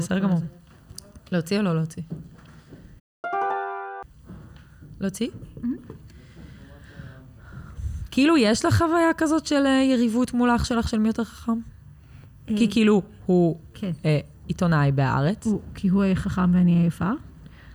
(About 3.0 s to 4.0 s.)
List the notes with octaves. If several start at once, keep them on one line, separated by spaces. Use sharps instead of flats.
F5
G4
B4
A5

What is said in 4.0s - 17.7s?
להוציא? כאילו, יש לך חוויה כזאת של אה, יריבות מול אח שלך של מי יותר חכם? כי אה, כאילו, הוא כן. עיתונאי בהארץ. הוא- כי הוא חכם ואני עייפה.